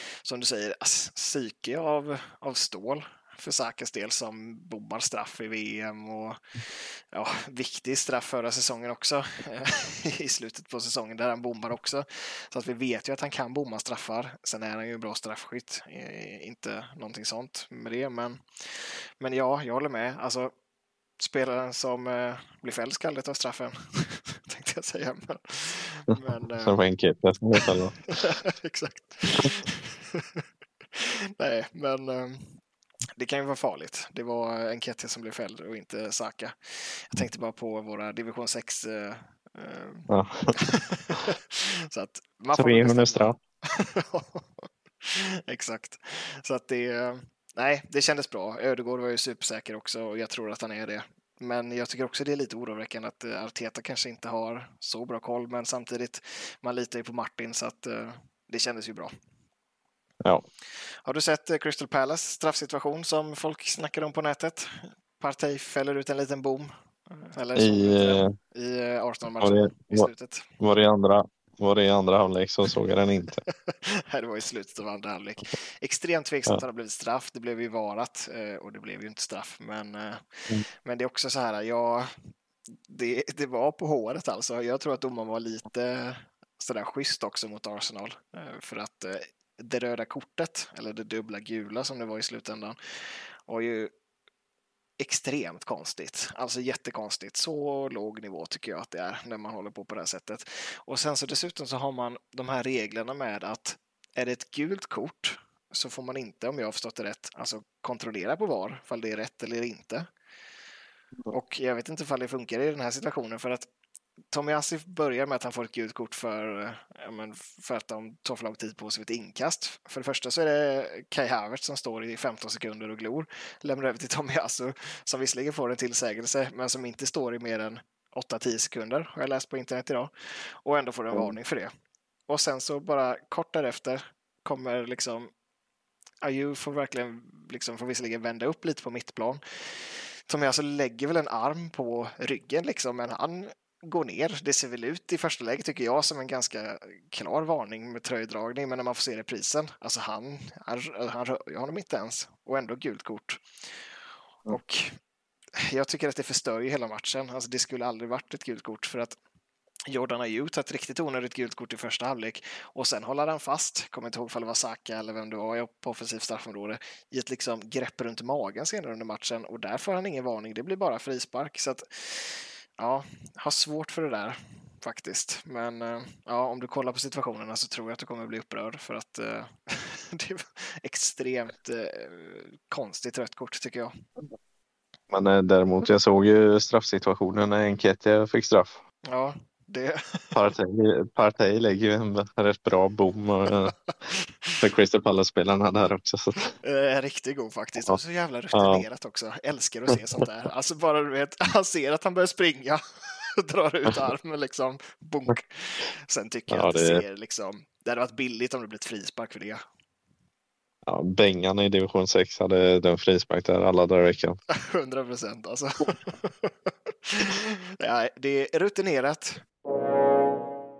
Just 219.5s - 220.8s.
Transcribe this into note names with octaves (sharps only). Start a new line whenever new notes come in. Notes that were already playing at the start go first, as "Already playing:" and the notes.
B1 A#2 C#3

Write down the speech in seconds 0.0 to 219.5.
som du säger, psyke av, av stål för Sakas del som bommar straff i VM och ja, viktig straff förra säsongen också i slutet på säsongen där han bommar också. Så att vi vet ju att han kan bomma straffar. Sen är han ju en bra straffskytt, inte någonting sånt med det, men, men ja, jag håller med. Alltså, spelaren som eh, blir fälld ska ta straffen, tänkte jag säga. Men, men, eh, som enkelt, Exakt. Nej, men eh, det kan ju vara farligt. Det var Enketia som blev fälld och inte Saka. Jag tänkte bara på våra division 6 eh, ja. så att man får nästan... straff. Exakt. Så att det, nej, det kändes bra. Ödegård var ju supersäker också och jag tror att han är det. Men jag tycker också det är lite oroväckande att eh, Arteta kanske inte har så bra koll, men samtidigt, man litar ju på Martin så att uh, det kändes ju bra. Ja. Har du sett uh, Crystal Palace straffsituation som folk snackar om på nätet? Partey fäller ut en liten bom. Eller I, i Arsenal-matchen i slutet. Var det andra var det i andra halvlek så såg jag den inte. det var i slutet av andra halvlek. Extremt tveksamt ja. att det har blivit straff. Det blev ju varat eh, och det blev ju inte straff. Men, eh, mm. men det är också så här, ja, det, det var på håret alltså. Jag tror att domaren var lite sådär schysst också mot Arsenal. Eh, för att det röda kortet, eller det dubbla gula som det var i slutändan, var ju extremt konstigt. Alltså jättekonstigt. Så låg nivå tycker jag att det är när man håller på på det här sättet. Och sen så dessutom så har man de här reglerna med att är det ett gult kort så får man inte, om jag har förstått det rätt, alltså kontrollera på VAR, ifall det är rätt eller inte. Och jag vet inte ifall det funkar i den här situationen för att Tommy Asif börjar med att han får ett gult kort för, ja, men för att de tar för lång tid på sig ett inkast. För det första så är det Kai Havertz som står i 15 sekunder och glor. Lämnar över till Tommy Asu som visserligen får en tillsägelse men som inte står i mer än 8-10 sekunder har jag läst på internet idag. Och ändå får en varning för det. Och sen så bara kort därefter kommer liksom Ayew får verkligen liksom får visserligen vända upp lite på mittplan. Tommy alltså lägger väl en arm på ryggen liksom, men han går ner. Det ser väl ut i första läget tycker jag som en ganska klar varning med tröjdragning, men när man får se reprisen, alltså han, han, han rör ju honom inte ens och ändå gult kort. Mm. Och jag tycker att det förstör ju hela matchen. Alltså det skulle aldrig varit ett gult kort för att Jordan Ayew tar ett riktigt onödigt gult kort i första halvlek och sen håller han fast, kommer inte ihåg om det var Saka eller vem det var på offensivt straffområde, i ett liksom grepp runt magen senare under matchen och där får han ingen varning, det blir bara frispark. Så att ja, har svårt för det där faktiskt. Men eh, ja, om du kollar på situationerna så tror jag att du kommer bli upprörd för att uh, det är extremt uh, konstigt rött kort tycker jag. Men uh, däremot, jag såg ju straffsituationen när Enketia fick straff. Ja, det... Partey, lägger ju en rätt bra bom för Crystal Palace-spelarna där också. Så. Eh, riktigt god faktiskt. Och så jävla rutinerat ja. också. Älskar att se sånt där. Alltså bara du vet, han ser att han börjar springa. drar ut armen liksom. Bunk. Sen tycker ja, jag att det, det ser liksom. Det hade varit billigt om det blivit frispark för det. Ja, Bengan i division 6 hade den frispark där alla dagar i veckan. 100 procent alltså. ja, det är rutinerat.